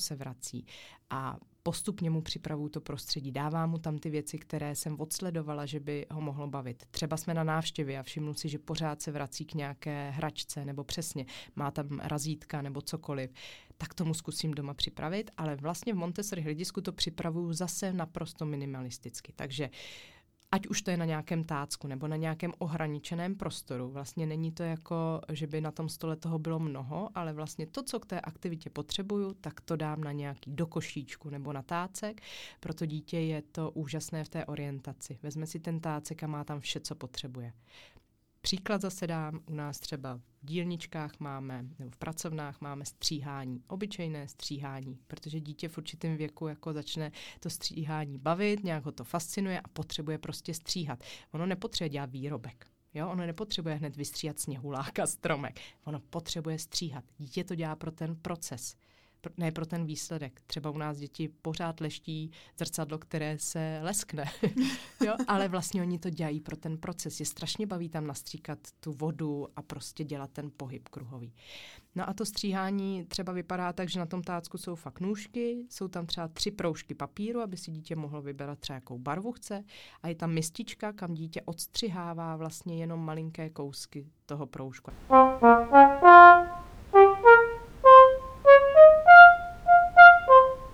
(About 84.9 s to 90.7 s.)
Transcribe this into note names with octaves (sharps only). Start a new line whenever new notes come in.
C4
A#3
C#4
F4
G4
A#4
C5
C#5
D#5
F5
F5
F5
C5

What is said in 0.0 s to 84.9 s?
se vrací a postupně mu připravuju to prostředí, dávám mu tam ty věci, které jsem odsledovala, že by ho mohlo bavit. Třeba jsme na návštěvě a všimnu si, že pořád se vrací k nějaké hračce nebo přesně má tam razítka nebo cokoliv, tak tomu zkusím doma připravit, ale vlastně v Montessori hledisku to připravuju zase naprosto minimalisticky. Takže ať už to je na nějakém tácku nebo na nějakém ohraničeném prostoru. Vlastně není to jako, že by na tom stole toho bylo mnoho, ale vlastně to, co k té aktivitě potřebuju, tak to dám na nějaký do košíčku nebo na tácek. Pro to dítě je to úžasné v té orientaci. Vezme si ten tácek a má tam vše, co potřebuje. Příklad zase dám, u nás třeba v dílničkách máme, nebo v pracovnách máme stříhání, obyčejné stříhání, protože dítě v určitém věku jako začne to stříhání bavit, nějak ho to fascinuje a potřebuje prostě stříhat. Ono nepotřebuje dělat výrobek. Jo, ono nepotřebuje hned vystříhat sněhuláka, stromek. Ono potřebuje stříhat. Dítě to dělá pro ten proces ne pro ten výsledek. Třeba u nás děti pořád leští zrcadlo, které se leskne, jo? ale vlastně oni to dělají pro ten proces. Je strašně baví tam nastříkat tu vodu a prostě dělat ten pohyb kruhový. No a to stříhání třeba vypadá tak, že na tom tácku jsou fakt nůžky, jsou tam třeba tři proužky papíru, aby si dítě mohlo vybrat třeba jakou barvu chce a je tam mistička, kam dítě odstřihává vlastně jenom malinké kousky toho proužku.